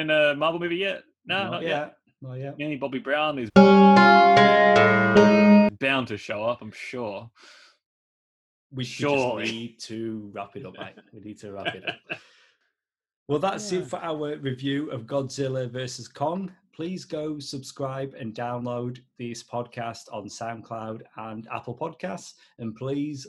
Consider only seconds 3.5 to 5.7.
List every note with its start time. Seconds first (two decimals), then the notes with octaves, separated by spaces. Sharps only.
3.56 G3 C#4
3.96 F4
4.37 G#3
4.76 A2
5.16 G#3 D#4